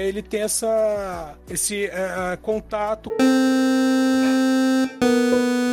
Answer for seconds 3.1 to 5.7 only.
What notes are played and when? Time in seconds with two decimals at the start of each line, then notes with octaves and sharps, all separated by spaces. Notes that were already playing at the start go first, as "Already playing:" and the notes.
Already playing: A4 A#4
3.19 C4
5.02 B3 A#4
5.32 B4